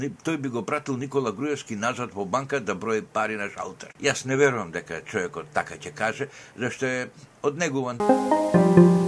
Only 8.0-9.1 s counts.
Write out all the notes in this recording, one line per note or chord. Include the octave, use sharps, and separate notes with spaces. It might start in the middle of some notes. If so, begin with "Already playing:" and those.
Already playing: G#3 G#4
C4
D#4
F3 G3 G4
F3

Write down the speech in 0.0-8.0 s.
тој би го пратил Никола Груевски назад во банка да брои пари на шалтер. Јас не верувам дека човекот така ќе каже, зашто е од негован